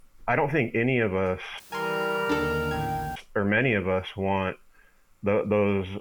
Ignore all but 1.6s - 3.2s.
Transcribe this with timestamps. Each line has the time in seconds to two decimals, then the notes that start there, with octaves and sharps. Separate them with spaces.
1.72 E3 G3 A#4 G#5 A#5 C6
2.29 D#2 D3 D4 A4
2.71 A1 G5 G#6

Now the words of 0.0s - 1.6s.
I don't think any of us